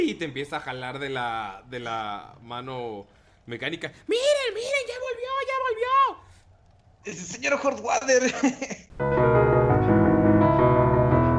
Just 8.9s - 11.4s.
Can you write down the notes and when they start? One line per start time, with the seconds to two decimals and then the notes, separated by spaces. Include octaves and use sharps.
9.00 C#2 B4
9.12 B4
9.17 B2
9.23 A#4
9.35 C#2 G#4
9.53 B2
9.69 G#1 F#4
9.88 G#2 E3
10.05 G#1
10.23 G#2 E3
10.41 C#2 E4
10.59 B2
10.76 C#2
10.93 B2
11.11 E1 E4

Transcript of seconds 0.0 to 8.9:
Y te empieza a jalar de la, de la mano mecánica. Miren, miren, ya volvió, ya volvió. El señor Hordwater.